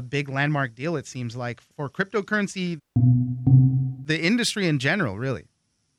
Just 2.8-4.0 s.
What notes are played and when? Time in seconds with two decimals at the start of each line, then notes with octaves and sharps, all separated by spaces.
2.96 B2
3.47 C3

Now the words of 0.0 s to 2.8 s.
big landmark deal, it seems like, for cryptocurrency,